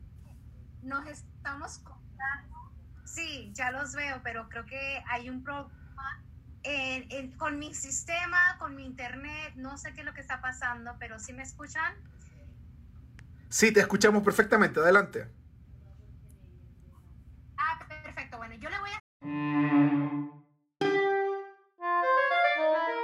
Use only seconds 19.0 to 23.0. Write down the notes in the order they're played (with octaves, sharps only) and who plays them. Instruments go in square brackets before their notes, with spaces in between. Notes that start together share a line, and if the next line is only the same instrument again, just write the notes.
[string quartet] D3
[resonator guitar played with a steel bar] G4
[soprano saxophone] F4
C5
C#5
F5
D5
D#4
E4
A#4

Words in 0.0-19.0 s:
Nos estamos contando. Sí, ya los veo, pero creo que hay un problema con mi sistema, con mi internet. No sé qué es lo que está pasando, pero ¿sí me escuchan? Sí, te escuchamos perfectamente. Adelante. bueno,